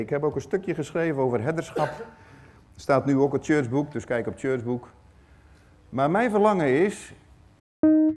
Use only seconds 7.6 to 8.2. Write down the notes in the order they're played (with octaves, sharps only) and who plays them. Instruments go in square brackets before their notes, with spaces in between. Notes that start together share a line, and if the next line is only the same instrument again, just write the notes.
[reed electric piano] D#4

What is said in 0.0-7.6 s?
Ik heb ook een stukje geschreven over herderschap. Er staat nu ook het churchboek, dus kijk op churchboek. Maar mijn verlangen is,